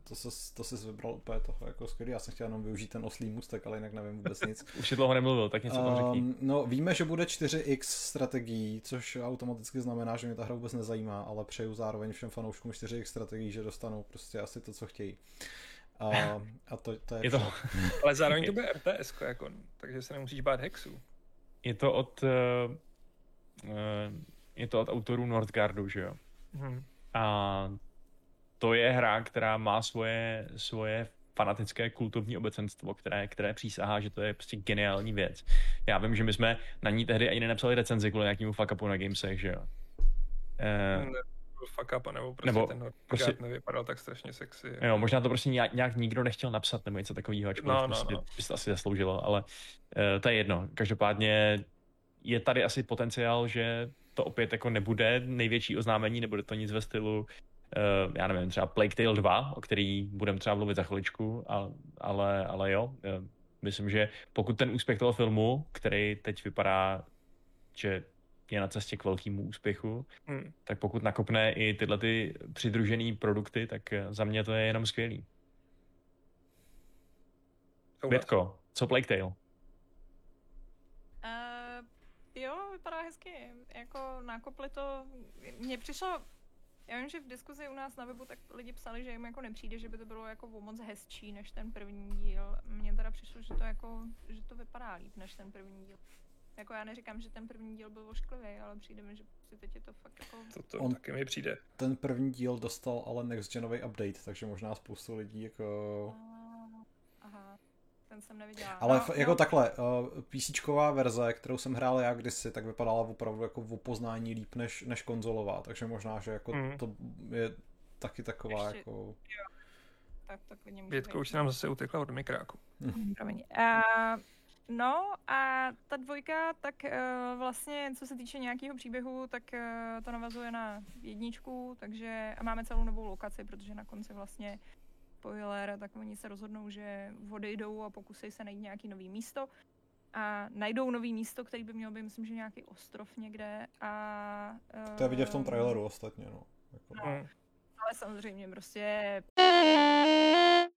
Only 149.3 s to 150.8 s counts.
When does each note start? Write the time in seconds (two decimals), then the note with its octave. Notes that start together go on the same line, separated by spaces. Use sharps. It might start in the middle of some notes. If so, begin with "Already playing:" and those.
149.37 F#4
149.51 F4
149.62 D#4
149.76 D4
150.04 D#4
150.34 F4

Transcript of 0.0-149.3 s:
to, se, to jsi vybral úplně toho jako skvělý. Já jsem chtěl jenom využít ten oslý mustek, ale jinak nevím vůbec nic. Už si dlouho nemluvil, tak něco tam řekni. Um, no, víme, že bude 4x strategií, což automaticky znamená, že mě ta hra vůbec nezajímá, ale přeju zároveň všem fanouškům 4x strategií, že dostanou prostě asi to, co chtějí. A, a to, to je, je to... ale zároveň to bude RTS, jako, takže se nemusíš bát hexu. Je to od uh, uh, je to od autorů Northgardu, že jo? Hmm. A to je hra, která má svoje, svoje fanatické kultovní obecenstvo, které, které přísahá, že to je prostě geniální věc. Já vím, že my jsme na ní tehdy ani nenapsali recenzi kvůli nějakému fuck upu na gamesech, že jo. Eh, fuck up, nebo prostě nebo ten prostě, nevypadal tak strašně sexy. Jo, jo možná to prostě nějak, nějak nikdo nechtěl napsat nebo něco takového, ačkoliv no, no, prostě no. by to asi zasloužilo, ale uh, to je jedno. Každopádně je tady asi potenciál, že to opět jako nebude největší oznámení, nebude to nic ve stylu uh, já nevím, třeba Plague Tale 2, o který budeme třeba mluvit za chviličku, ale, ale, ale jo, uh, myslím, že pokud ten úspěch toho filmu, který teď vypadá, že je na cestě k velkému úspěchu, hmm. tak pokud nakopne i tyhle ty přidružené produkty, tak eh, za mě to je jenom skvělý. Větko, co Plague Tale? Uh, jo, vypadá hezky. Jako nakopli to, mně přišlo já vím, že v diskuzi u nás na webu tak lidi psali, že jim jako nepřijde, že by to bylo jako moc hezčí než ten první díl. Mně teda přišlo, že to jako, že to vypadá líp než ten první díl. Jako já neříkám, že ten první díl byl ošklivý, ale přijde mi, že si teď je to fakt jako... To, to On, taky mi přijde. Ten první díl dostal ale next genový update, takže možná spoustu lidí jako... Aha ten jsem neviděla. Ale no, jako no. takhle, uh, PCčková verze, kterou jsem hrál já kdysi, tak vypadala opravdu jako v poznání líp než, než konzolová, takže možná, že jako mm. to je taky taková Ještě, jako... Jo. Tak to klidně Větko už nám zase utekla od mikráku. Mm. Promiň. Uh, No a ta dvojka, tak uh, vlastně co se týče nějakého příběhu, tak uh, to navazuje na jedničku, takže a máme celou novou lokaci, protože na konci vlastně spoiler, tak oni se rozhodnou, že odejdou a pokusí se najít nějaký nový místo. A najdou nový místo, který by měl být, myslím, že nějaký ostrov někde. A, uh, to je vidět v tom traileru ostatně, no. Jako... no. Ale samozřejmě prostě